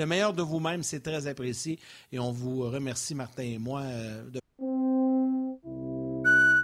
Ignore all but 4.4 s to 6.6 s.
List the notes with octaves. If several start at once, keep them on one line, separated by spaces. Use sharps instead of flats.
C4
C2 C3 E4
F#6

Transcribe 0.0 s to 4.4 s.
le meilleur de vous-même. C'est très apprécié et on vous remercie, Martin et moi, euh, de